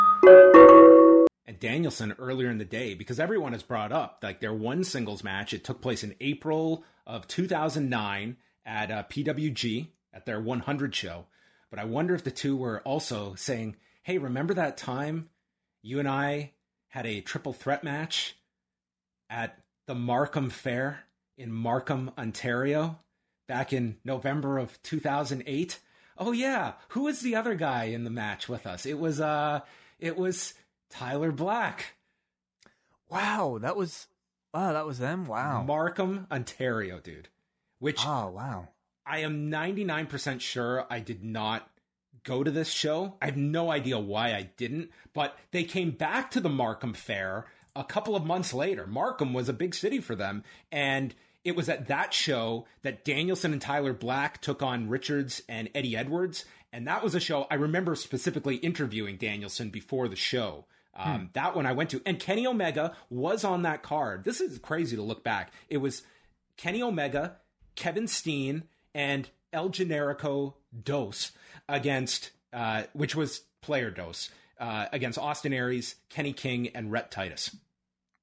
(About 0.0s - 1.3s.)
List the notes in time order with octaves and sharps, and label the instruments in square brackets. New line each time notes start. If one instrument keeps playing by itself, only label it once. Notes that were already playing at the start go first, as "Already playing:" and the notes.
Already playing: [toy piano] D#6
F#4 C#5
E4 B4 C#6
C#6